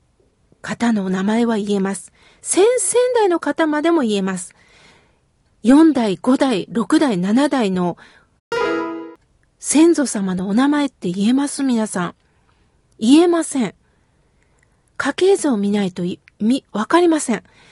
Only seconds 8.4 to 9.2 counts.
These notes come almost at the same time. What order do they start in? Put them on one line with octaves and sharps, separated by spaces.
A#4 B4 G#4 E4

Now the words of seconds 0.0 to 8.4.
方の名前は言えます。先々代の方までも言えます。4代、5代、6代、7代の